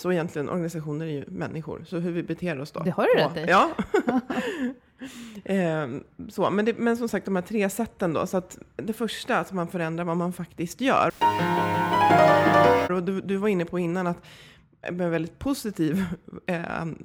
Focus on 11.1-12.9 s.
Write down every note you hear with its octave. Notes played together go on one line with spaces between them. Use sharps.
G#2 A#5
F3
G#2
F3
G#2 B5
G#5
D#3 F#3 F5
D#5
G#2 D5
D#3 F#3
D5
F#2 B4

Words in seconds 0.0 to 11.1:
Och egentligen organisationer är ju människor. Så hur vi beter oss då. Det har du rätt i. Ja. Eh, så, men, det, men som sagt, de här tre sätten då. Så att det första, att man förändrar vad man faktiskt gör.